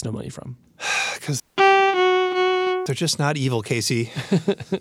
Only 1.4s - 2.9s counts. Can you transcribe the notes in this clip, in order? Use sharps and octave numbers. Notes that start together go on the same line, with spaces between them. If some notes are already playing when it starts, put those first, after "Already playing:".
G4
F#4
F#4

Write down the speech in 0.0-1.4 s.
no money from? Because